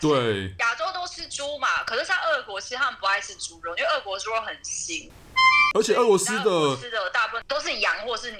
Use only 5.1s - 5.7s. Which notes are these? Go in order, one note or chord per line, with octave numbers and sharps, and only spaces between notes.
C6
D6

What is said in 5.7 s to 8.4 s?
而且俄罗斯的吃的大部分都是羊或是牛。